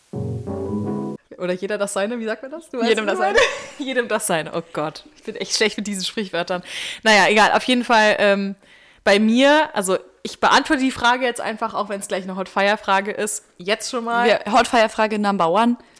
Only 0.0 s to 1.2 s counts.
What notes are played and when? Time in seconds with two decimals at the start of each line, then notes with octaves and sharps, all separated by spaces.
0.13 F#2 A#2 C#3 F#3
0.46 F#2 G3 A3 C#4
0.66 G#2 B4
0.84 D3 G#3 C4 E4 F#4 B4